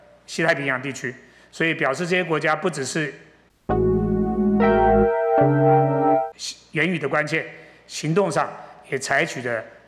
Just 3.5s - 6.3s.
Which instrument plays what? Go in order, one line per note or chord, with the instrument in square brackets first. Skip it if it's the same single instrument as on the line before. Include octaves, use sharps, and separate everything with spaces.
[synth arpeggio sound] A1 G#3 F#4
[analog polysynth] A#4 E5 G5
[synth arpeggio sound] C#3 D4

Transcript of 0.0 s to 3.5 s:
西太平洋地区，所以表示这些国家不只是